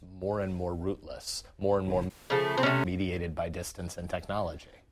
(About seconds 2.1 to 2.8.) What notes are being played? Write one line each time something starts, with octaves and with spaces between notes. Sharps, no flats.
C#3 F3 A3
C4
C3 F3 A3 C#4